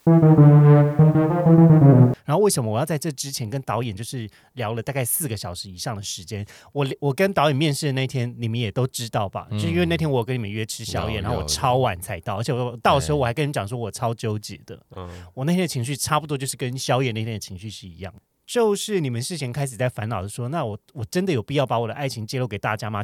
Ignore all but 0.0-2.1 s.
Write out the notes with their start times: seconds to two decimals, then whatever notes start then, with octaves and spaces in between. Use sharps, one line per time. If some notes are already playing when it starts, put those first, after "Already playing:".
0.07 E3
0.22 D#3
0.38 D3
0.99 D#3
1.15 D#3
1.30 F3
1.46 E3
1.58 E3
1.70 D#3
1.81 C#3
1.92 B2